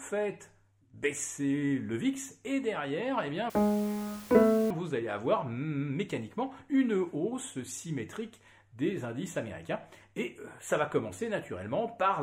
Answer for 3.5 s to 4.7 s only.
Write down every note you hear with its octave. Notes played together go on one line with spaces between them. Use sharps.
G#3
B3
A3